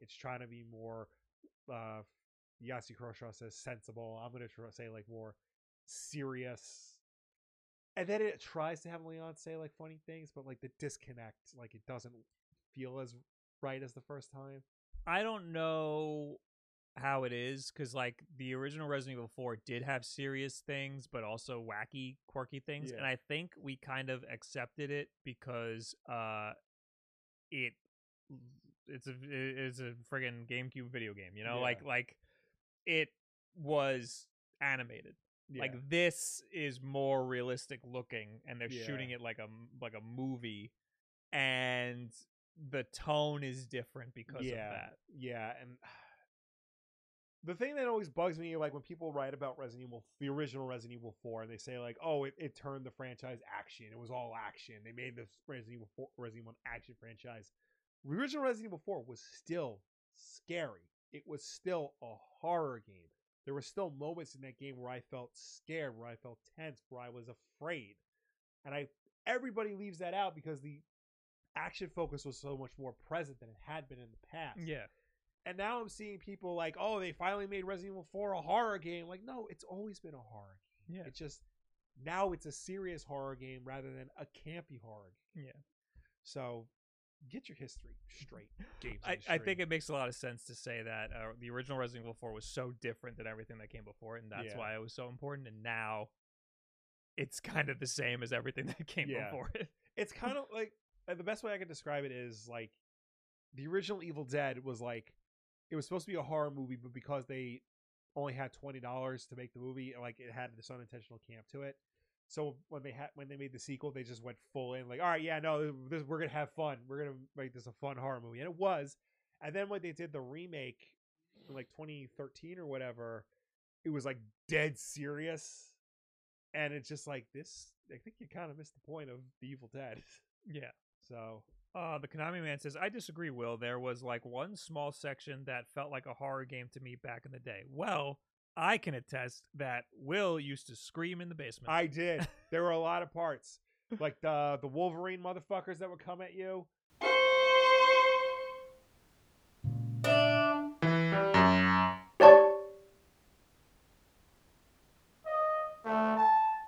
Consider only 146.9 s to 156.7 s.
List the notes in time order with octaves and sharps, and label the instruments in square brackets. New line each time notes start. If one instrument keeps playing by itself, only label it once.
[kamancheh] C5 C#6
[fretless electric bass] A#2 C#3 G#3
[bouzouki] D4 [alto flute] E5
[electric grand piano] E3
G3
F#2
[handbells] G4 C#5 D5 A5 C#6
[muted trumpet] D#5
A3
A5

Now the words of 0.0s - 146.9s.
It's trying to be more uh Yasi Kuroshawa says sensible. I'm gonna try say like more serious. And then it tries to have Leon say like funny things, but like the disconnect, like it doesn't feel as right as the first time. I don't know how it is because like the original Resident Evil 4 did have serious things, but also wacky, quirky things, Yeah. and I think we kind of accepted it because uh, it it's a it's a friggin' GameCube video game, you know, Yeah. like like it was animated. Like this is more realistic looking, and they're Yeah. shooting it like a like a movie, and the tone is different because of that. Yeah, and the thing that always bugs me, like when people write about Resident Evil, the original Resident Evil 4, and they say like, "Oh, it, it turned the franchise action. It was all action. They made this Resident Evil 4, Resident Evil action franchise." The original Resident Evil 4 was still scary. It was still a horror game. there were still moments in that game where I felt scared, where I felt tense, where I was afraid. And I everybody leaves that out because the action focus was so much more present than it had been in the past. Yeah. And now I'm seeing people like, oh, they finally made Resident Evil 4 a horror game. Like, no, it's always been a horror game. Yeah. It's just now it's a serious horror game rather than a campy horror game. Yeah. So get your history straight. Games I, I think it makes a lot of sense to say that uh, the original Resident Evil 4 was so different than everything that came before it, and that's Yeah. why it was so important. And now it's kind of the same as everything that came Yeah. before it. it's kind of like uh, the best way I can describe it is like the original Evil Dead was like it was supposed to be a horror movie, but because they only had twenty dollars to make the movie, like it had this unintentional camp to it. So when they had when they made the sequel, they just went full in, like, all right, yeah, no, this, we're gonna have fun. We're gonna make this a fun horror movie, and it was. And then when they did the remake, in like 2013 or whatever, it was like dead serious, and it's just like this. I think you kind of missed the point of the Evil Dead. Yeah. So Uh, the Konami man says, I disagree, Will. There was like one small section that felt like a horror game to me back in the day. Well, I can attest that Will used to scream in the basement. I did. there were a lot of parts, like the the Wolverine motherfuckers that would come at you.